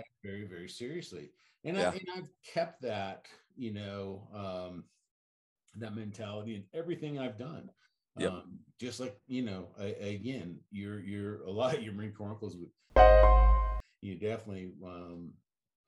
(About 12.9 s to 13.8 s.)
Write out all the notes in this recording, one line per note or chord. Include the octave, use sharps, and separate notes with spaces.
G#1 C5 D#5 F#5
C6